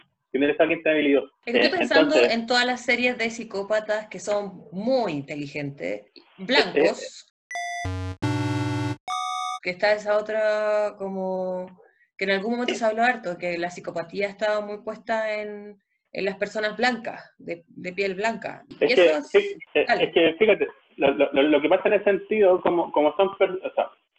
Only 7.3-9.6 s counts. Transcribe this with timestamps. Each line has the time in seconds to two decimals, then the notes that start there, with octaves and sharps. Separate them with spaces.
7.51 F5 B6
7.85 F#2
8.22 G#2 B2 D4
9.08 F#5 D6 D#6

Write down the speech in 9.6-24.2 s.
que está esa otra como que en algún momento se habló harto, que la psicopatía estaba muy puesta en, en las personas blancas, de, de piel blanca. Y Es que, eso fí- eh, es que, fíjate, lo, lo- lo- que pasa en ese sentido, como, como son, per- o sea,